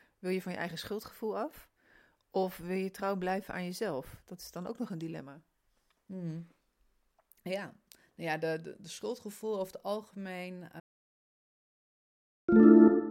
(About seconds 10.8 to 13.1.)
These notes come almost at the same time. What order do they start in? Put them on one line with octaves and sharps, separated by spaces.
F4 A3 A4 D4 E4